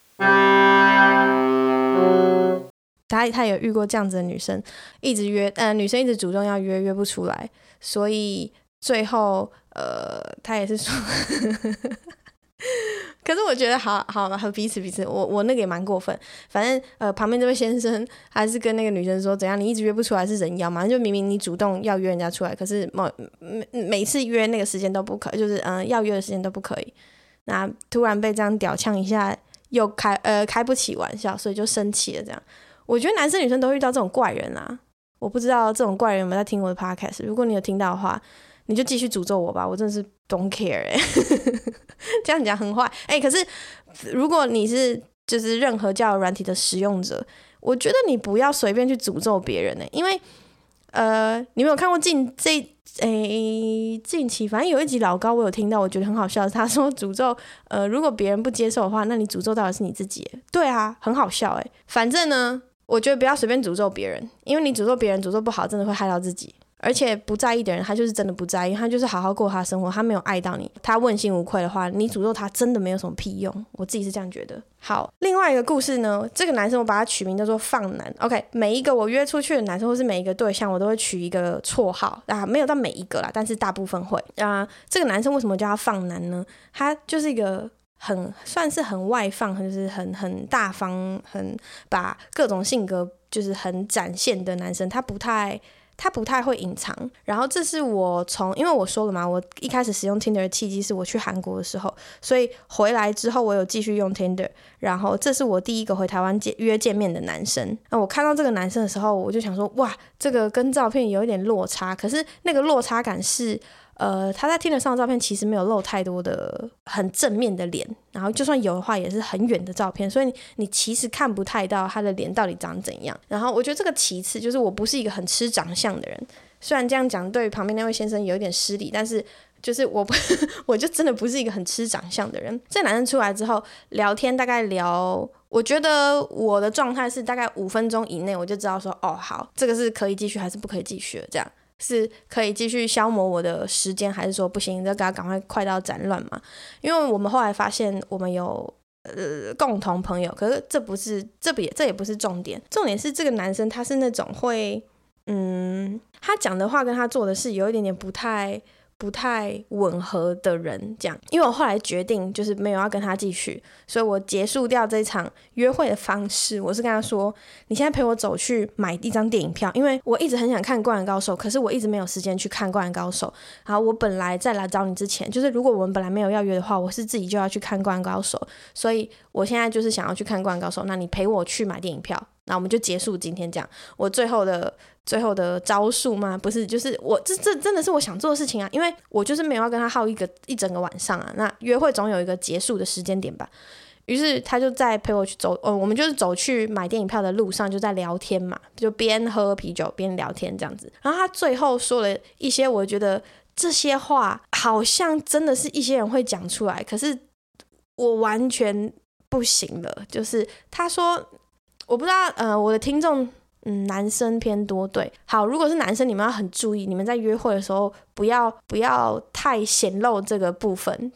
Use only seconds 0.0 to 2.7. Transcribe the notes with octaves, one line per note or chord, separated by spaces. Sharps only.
C3 G3
F#3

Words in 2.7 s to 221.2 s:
他他有遇过这样子的女生，一直约，呃，女生一直主动要约，约不出来，所以最后，呃，他也是说。可是我觉得好好嘛，和彼此彼此，我我那个也蛮过分。反正呃，旁边这位先生还是跟那个女生说，怎样你一直约不出来是人妖嘛？就明明你主动要约人家出来，可是每每次约那个时间都不可，就是嗯、要约的时间都不可以。那突然被这样屌呛一下，又开呃开不起玩笑，所以就生气了。这样，我觉得男生女生都遇到这种怪人啊。我不知道这种怪人有没有在听我的 podcast，如果你有听到的话。你就继续诅咒我吧，我真的是 don't care 哎、欸，这样讲很坏哎。可是如果你是就是任何交友软体的使用者，我觉得你不要随便去诅咒别人呢、因为呃，你没有看过近这哎近期，反正有一集老高我有听到，我觉得很好笑，他说诅咒呃，如果别人不接受的话，那你诅咒到的是你自己。对啊，很好笑哎。反正呢，我觉得不要随便诅咒别人，因为你诅咒别人诅咒不好，真的会害到自己。而且不在意的人，他就是真的不在意，他就是好好过他的生活，他没有爱到你，他问心无愧的话，你诅咒他真的没有什么屁用。我自己是这样觉得。好，另外一个故事呢，这个男生我把他取名叫做放男。OK，每一个我约出去的男生或是每一个对象，我都会取一个绰号啊，没有到每一个啦，但是大部分会啊。这个男生为什么叫他放男呢？他就是一个很算是很外放，就是很很大方，很把各种性格就是很展现的男生，他不太。他不太会隐藏，然后这是我从，因为我说了嘛，我一开始使用 Tinder 的契机是我去韩国的时候，所以回来之后我有继续用 Tinder，然后这是我第一个回台湾见约见面的男生。那我看到这个男生的时候，我就想说，哇，这个跟照片有一点落差，可是那个落差感是。呃，他在听得上的照片其实没有露太多的很正面的脸，然后就算有的话也是很远的照片，所以你其实看不太到他的脸到底长怎样。然后我觉得这个其次，就是我不是一个很吃长相的人，虽然这样讲对旁边那位先生有一点失礼，但是就是我不我就真的不是一个很吃长相的人。这男生出来之后聊天，大概聊，我觉得我的状态是大概五分钟以内，我就知道说哦好，这个是可以继续还是不可以继续的这样。是可以继续消磨我的时间，还是说不行，就给他赶快快到斩乱嘛？因为我们后来发现我们有呃共同朋友，可是这不是这不也这也不是重点，重点是这个男生他是那种会嗯，他讲的话跟他做的事有一点点不太。不太吻合的人，这样，因为我后来决定就是没有要跟他继续，所以我结束掉这场约会的方式，我是跟他说：“你现在陪我走去买一张电影票，因为我一直很想看《灌篮高手》，可是我一直没有时间去看《灌篮高手》。然后我本来在来找你之前，就是如果我们本来没有要约的话，我是自己就要去看《灌篮高手》，所以我现在就是想要去看《灌篮高手》，那你陪我去买电影票。”那我们就结束今天这样。我最后的最后的招数吗？不是，就是我这这真的是我想做的事情啊，因为我就是没有要跟他耗一个一整个晚上啊。那约会总有一个结束的时间点吧。于是他就在陪我去走，呃，我们就是走去买电影票的路上就在聊天嘛，就边喝啤酒边聊天这样子。然后他最后说了一些，我觉得这些话好像真的是一些人会讲出来，可是我完全不行了。就是他说。我不知道，呃，我的听众，嗯，男生偏多，对，好，如果是男生，你们要很注意，你们在约会的时候，不要不要太显露这个部分。